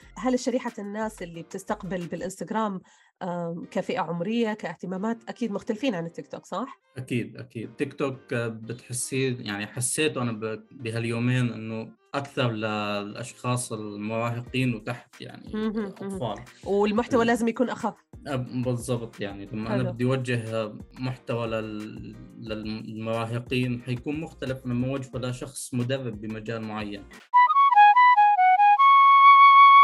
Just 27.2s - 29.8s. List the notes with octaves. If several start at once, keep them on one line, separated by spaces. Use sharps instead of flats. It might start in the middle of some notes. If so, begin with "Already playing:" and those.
B5
D#6
C#6
B5
G#5
B5
G#5
F#5
G#5
C#6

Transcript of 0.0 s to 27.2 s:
هل شريحة الناس اللي بتستقبل بالإنستغرام آم، كفئة عمرية كاهتمامات أكيد مختلفين عن التيك توك صح؟ أكيد أكيد تيك توك بتحسيه يعني حسيت أنا بهاليومين إنه أكثر للأشخاص المراهقين وتحت يعني. اطفال والمحتوى لازم يكون أخف أب- بالضبط يعني لما حلو. أنا بدي اوجه محتوى لل... للمراهقين حيكون مختلف لما اوجهه لشخص مدرب بمجال معين